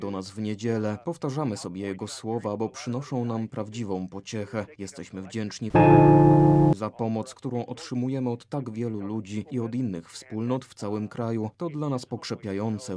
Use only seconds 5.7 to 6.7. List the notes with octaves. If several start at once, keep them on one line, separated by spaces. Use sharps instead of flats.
A#1 D3 F3 D#4 G#5 A5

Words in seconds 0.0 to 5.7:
do nas w niedzielę. Powtarzamy sobie jego słowa, bo przynoszą nam prawdziwą pociechę. Jesteśmy wdzięczni